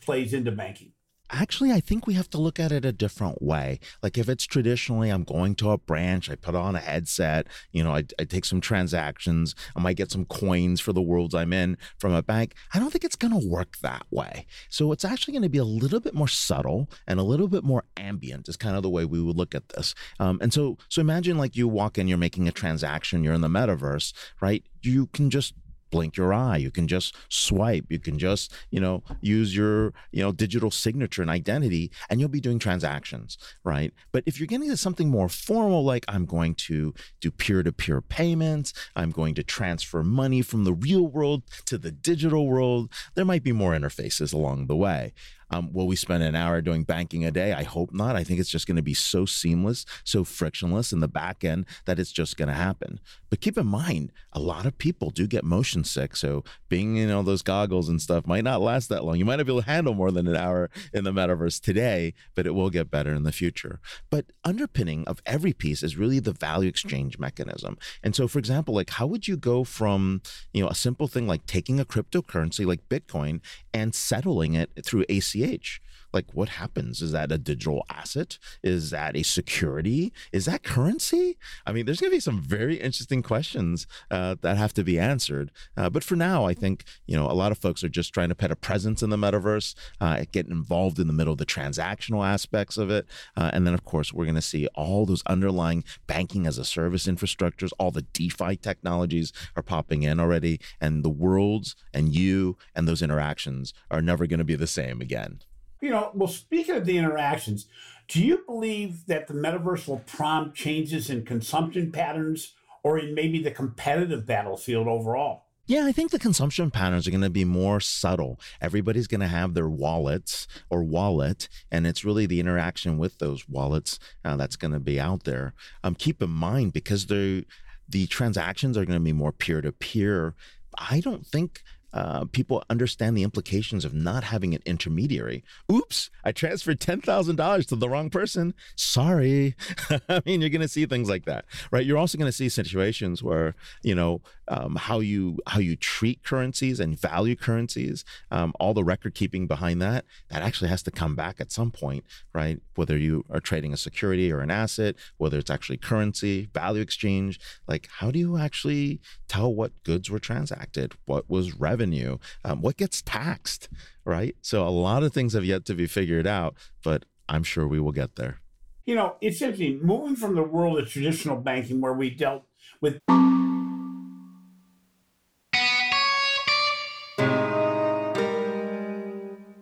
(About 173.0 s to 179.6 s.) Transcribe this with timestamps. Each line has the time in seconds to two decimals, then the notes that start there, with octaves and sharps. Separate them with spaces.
173.08 F#3 C4 A5 A#5 C#6 D6
175.54 B3
175.92 C#5
176.48 D5
177.18 A2 C3 G#3 D#4
178.15 G3 G#3 A#4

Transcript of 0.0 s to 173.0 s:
plays into banking? Actually, I think we have to look at it a different way. Like if it's traditionally, I'm going to a branch, I put on a headset, you know, I, I, take some transactions, I might get some coins for the worlds I'm in from a bank. I don't think it's going to work that way. So it's actually going to be a little bit more subtle and a little bit more ambient is kind of the way we would look at this. Um, and so, so imagine like you walk in, you're making a transaction, you're in the metaverse, right? You can just blink your eye. You can just swipe. You can just, you know, use your, you know, digital signature and identity and you'll be doing transactions, right? But if you're getting to something more formal, like I'm going to do peer to peer payments, I'm going to transfer money from the real world to the digital world, there might be more interfaces along the way. Um, will we spend an hour doing banking a day? I hope not. I think it's just going to be so seamless, so frictionless in the back end that it's just going to happen. But keep in mind, a lot of people do get motion sick. So being in all those goggles and stuff might not last that long. You might not be able to handle more than an hour in the metaverse today, but it will get better in the future. But underpinning of every piece is really the value exchange mechanism. And so, for example, like how would you go from, you know, a simple thing like taking a cryptocurrency like Bitcoin and settling it through ACH? ACH like what happens? Is that a digital asset? Is that a security? Is that currency? I mean, there's going to be some very interesting questions uh, that have to be answered. Uh, but for now, I think you know a lot of folks are just trying to put a presence in the metaverse, uh, get involved in the middle of the transactional aspects of it, uh, and then of course we're going to see all those underlying banking as a service infrastructures, all the DeFi technologies are popping in already, and the worlds and you and those interactions are never going to be the same again. You know, well, speaking of the interactions, do you believe that the metaverse will prompt changes in consumption patterns or in maybe the competitive battlefield overall? Yeah, I think the consumption patterns are going to be more subtle. Everybody's going to have their wallets or wallet, and it's really the interaction with those wallets uh, that's going to be out there. Um, keep in mind because the the transactions are going to be more peer to peer. I don't think uh, people understand the implications of not having an intermediary. Oops, I transferred $10,000 to the wrong person. Sorry. I mean, you're going to see things like that, right? You're also going to see situations where, you know, um, how you how you treat currencies and value currencies, um, all the record keeping behind that, that actually has to come back at some point, right? Whether you are trading a security or an asset, whether it's actually currency, value exchange, like how do you actually tell what goods were transacted, what was revenue? um, what gets taxed, right? So a lot of things have yet to be figured out, but I'm sure we will get there. You know, it's interesting moving from the world of traditional banking where we dealt with